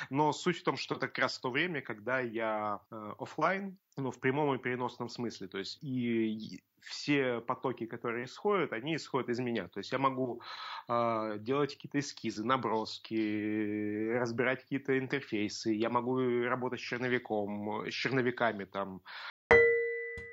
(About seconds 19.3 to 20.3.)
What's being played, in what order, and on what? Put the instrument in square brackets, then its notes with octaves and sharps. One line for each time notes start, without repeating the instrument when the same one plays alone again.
[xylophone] A#4 [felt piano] B6